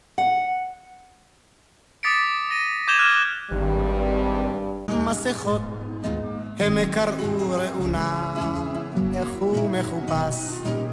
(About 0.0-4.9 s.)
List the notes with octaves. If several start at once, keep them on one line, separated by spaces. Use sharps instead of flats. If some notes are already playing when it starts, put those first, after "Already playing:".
F#5
D6 D#6 A6 B6 C#7 D7
A#6 D#7
D6 G6 G#6 E7 F7 G7
F6 F#6
G#1 G2 G3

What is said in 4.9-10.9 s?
מסכות. הם קראו ראונה, איך הוא מחופש,